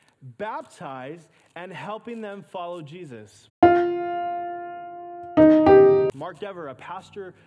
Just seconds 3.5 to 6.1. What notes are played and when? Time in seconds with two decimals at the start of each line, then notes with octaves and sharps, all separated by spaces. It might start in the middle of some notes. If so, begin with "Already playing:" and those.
3.63 F4
5.37 D#4
5.66 G4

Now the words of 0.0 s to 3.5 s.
baptized, and helping them follow Jesus.